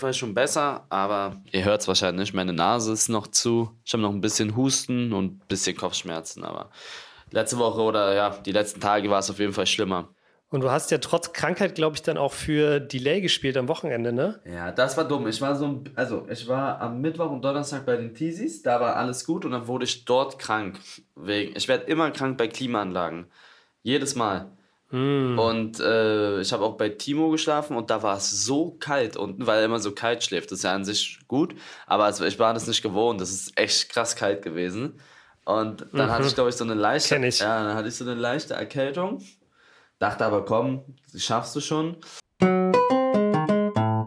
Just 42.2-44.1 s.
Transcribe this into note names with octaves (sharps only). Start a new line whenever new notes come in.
F#3
B4
C4
G#3
D#3
G#3
A2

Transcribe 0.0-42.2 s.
Fall schon besser, aber ihr hört es wahrscheinlich. Meine Nase ist noch zu. Ich habe noch ein bisschen Husten und ein bisschen Kopfschmerzen, aber letzte Woche oder ja, die letzten Tage war es auf jeden Fall schlimmer. Und du hast ja trotz Krankheit, glaube ich, dann auch für Delay gespielt am Wochenende, ne? Ja, das war dumm. Ich war so, also ich war am Mittwoch und Donnerstag bei den Teasies, da war alles gut und dann wurde ich dort krank. Wegen, ich werde immer krank bei Klimaanlagen. Jedes Mal. Mm. Und äh, ich habe auch bei Timo geschlafen und da war es so kalt unten, weil er immer so kalt schläft. Das ist ja an sich gut, aber ich war das nicht gewohnt. Das ist echt krass kalt gewesen. Und dann mhm. hatte ich, glaube ich, so eine leichte, ich. ja, dann hatte ich so eine leichte Erkältung Dachte aber, komm, schaffst du schon.